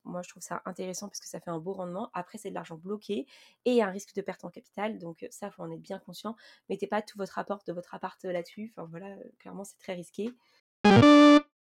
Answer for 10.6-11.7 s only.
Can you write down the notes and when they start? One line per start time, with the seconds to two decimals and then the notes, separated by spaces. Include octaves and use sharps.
10.85 G#3
10.90 G3
10.96 A#2
11.02 D4